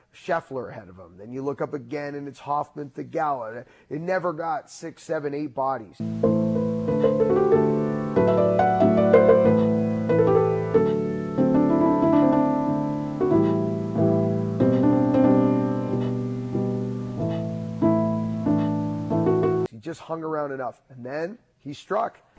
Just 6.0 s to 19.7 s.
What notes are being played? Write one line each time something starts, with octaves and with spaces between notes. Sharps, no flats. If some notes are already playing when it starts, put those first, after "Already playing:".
Already playing: A2 E3 A3
A2 E3 A3 C5
B4
D3 A3 B4
C5
A4
F#4
G4
D3 A3 A4
A2 F#3 A3 B4
E5
D5
F#5
A2 F#3 A3 E5
D5
C5
C5
A2 E3 A3 B4
A2 E3 A3 B4
A4
G4
A4
D3 F#3 A3 A4
D3 F#3 A3 C4
D4
E4
E4
D4
D3 A3 E4
D4
C4
D4
D3 A3
F#4
A2 E3 G3 E4
A2 E3 G3
B2 G3 C4
D4
C4
C4
B2 G3 D4
B2 G3
B2 G3
A2 E3 A3
A2 E3 A3 E4
A2 E3 A3 D4
A2 E3 A3
F#4
F#4